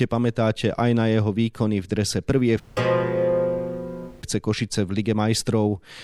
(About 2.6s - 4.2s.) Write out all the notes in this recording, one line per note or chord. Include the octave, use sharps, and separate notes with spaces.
B2 F3 G#3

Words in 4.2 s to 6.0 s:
FC Košice v Lige majstrov.